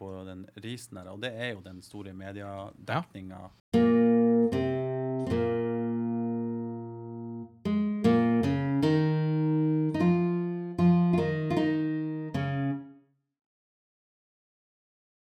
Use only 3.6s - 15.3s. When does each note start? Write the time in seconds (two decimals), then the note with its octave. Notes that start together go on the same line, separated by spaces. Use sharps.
3.73 A#2 A#3
4.52 C3 C4
5.26 C4
5.30 A#2 A#3
7.65 G#3
8.04 A#2 A#3
8.43 C#3 C#4
8.82 D#3 D#4
9.94 D#4
10.00 F3 F4
10.78 F3 F4
11.13 F4
11.18 D#3 D#4
11.50 F4
11.57 D#3 D#4
12.34 C#3 C#4